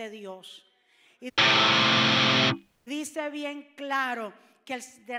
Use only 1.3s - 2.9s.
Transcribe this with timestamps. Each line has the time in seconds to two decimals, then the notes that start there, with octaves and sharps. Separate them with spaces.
1.38 A2 C3